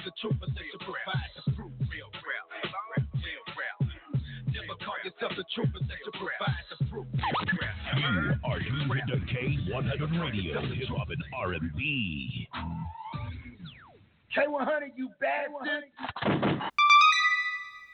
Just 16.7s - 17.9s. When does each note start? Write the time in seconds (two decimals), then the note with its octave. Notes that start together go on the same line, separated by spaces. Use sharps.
16.78 D6
16.90 D6
17.01 D#6
17.12 B6